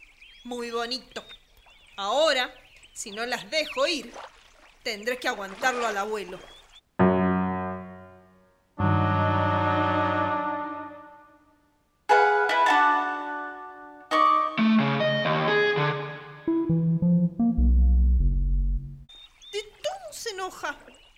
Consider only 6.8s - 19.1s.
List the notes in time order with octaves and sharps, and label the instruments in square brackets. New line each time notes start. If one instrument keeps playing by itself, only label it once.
[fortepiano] F#2
[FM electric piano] G2 D#3 [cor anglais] F#3 [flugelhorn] D4 [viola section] D#4 D#5
[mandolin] G#4 B4 F5 F#5
E4 B4
D4 F#4 A5
D#4 D5 C#6
[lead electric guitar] A3
C#3
D#5
D#2
G#4
D3
[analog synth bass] E4
E3
F3
A#3
B1
F#1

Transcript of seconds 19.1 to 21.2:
De todo se enoja.